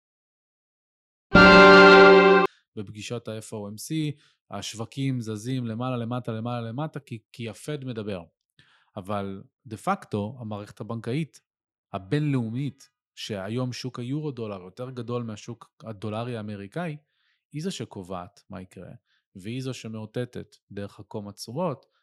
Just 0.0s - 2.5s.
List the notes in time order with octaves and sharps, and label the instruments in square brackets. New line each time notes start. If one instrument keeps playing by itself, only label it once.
[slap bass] F#3 [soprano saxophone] D4 [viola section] G4 C5 [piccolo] F6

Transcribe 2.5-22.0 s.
בפגישות ה-FOMC, השווקים זזים למעלה למטה למעלה למטה כי, כי הפד מדבר. אבל דה פקטו המערכת הבנקאית הבינלאומית, שהיום שוק היורו דולר יותר גדול מהשוק הדולרי האמריקאי, היא זו שקובעת מה יקרה, והיא זו שמאותתת דרך הקום התשואות